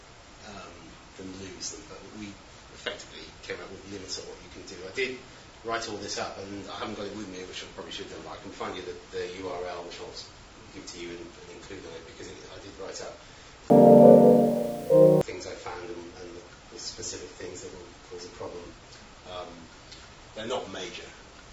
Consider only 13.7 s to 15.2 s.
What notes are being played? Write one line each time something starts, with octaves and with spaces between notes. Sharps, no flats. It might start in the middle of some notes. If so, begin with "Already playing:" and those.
Already playing: F2 D3 G3 A#3
B4 C#5
D#3 F#3 A#4 C5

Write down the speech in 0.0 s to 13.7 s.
um, than lose them. But we effectively came up with limits on what you can do. I did write all this up, and I haven't got it with me, which I probably should have. But I can find you the, the URL, which I'll give to you and, and include on it, because it, I did write up the